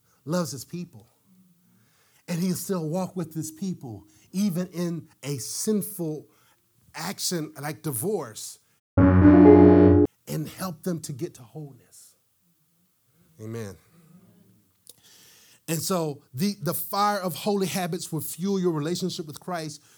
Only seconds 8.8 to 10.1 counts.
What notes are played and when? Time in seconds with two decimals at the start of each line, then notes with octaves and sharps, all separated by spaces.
8.97 F#2 C#4
9.21 F#2 D4
9.34 F4
9.45 G#4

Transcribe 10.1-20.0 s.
and help them to get to wholeness. Amen. And so the, the fire of holy habits will fuel your relationship with Christ.